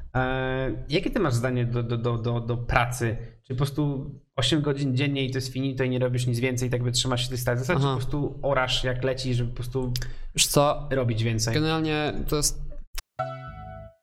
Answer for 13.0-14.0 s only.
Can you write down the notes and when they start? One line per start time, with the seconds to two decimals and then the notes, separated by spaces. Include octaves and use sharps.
13.19 C3 E5 F#5 E6
13.47 G#1 D2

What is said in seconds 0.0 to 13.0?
E, jakie ty masz zdanie do, do, do, do, do pracy? Czy po prostu 8 godzin dziennie i to jest finito i nie robisz nic więcej i tak wytrzymasz się tych stawek? Czy po prostu orasz jak leci, żeby po prostu Wiesz co? robić więcej? Generalnie to jest